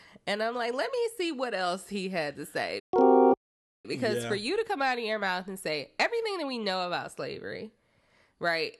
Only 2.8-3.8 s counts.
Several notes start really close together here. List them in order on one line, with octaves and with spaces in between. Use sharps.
F#4 A#4 C4 G4